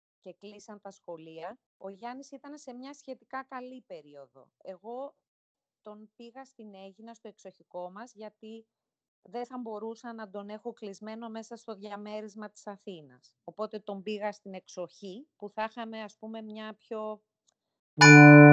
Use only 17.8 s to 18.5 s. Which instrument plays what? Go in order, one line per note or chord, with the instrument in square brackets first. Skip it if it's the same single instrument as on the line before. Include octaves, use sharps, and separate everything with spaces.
[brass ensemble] D3 [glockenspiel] G#5 B5 F#6 A6 D7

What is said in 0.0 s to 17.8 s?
και κλείσαν τα σχολεία, ο Γιάννης ήταν σε μια σχετικά καλή περίοδο. Εγώ τον πήγα στην Έγινα στο εξοχικό μας, γιατί δεν θα μπορούσα να τον έχω κλεισμένο μέσα στο διαμέρισμα της Αθήνας. Οπότε τον πήγα στην εξοχή, που θα είχαμε ας πούμε μια πιο